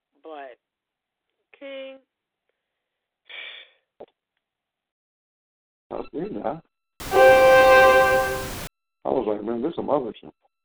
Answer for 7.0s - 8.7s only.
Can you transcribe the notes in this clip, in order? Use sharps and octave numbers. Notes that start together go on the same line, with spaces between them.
G4 C5